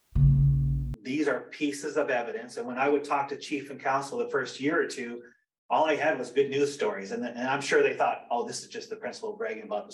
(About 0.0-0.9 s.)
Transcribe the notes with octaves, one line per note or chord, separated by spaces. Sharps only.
A#1 C#3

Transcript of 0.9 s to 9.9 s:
These are pieces of evidence. And when I would talk to chief and council the first year or two, all I had was good news stories. And, and I'm sure they thought, oh, this is just the principal bragging about the